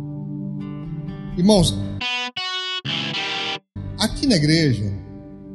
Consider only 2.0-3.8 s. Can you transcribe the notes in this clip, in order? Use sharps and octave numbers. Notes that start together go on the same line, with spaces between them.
B3
F#4
C#2 E3
D#3 G3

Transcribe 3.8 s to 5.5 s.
aqui na igreja,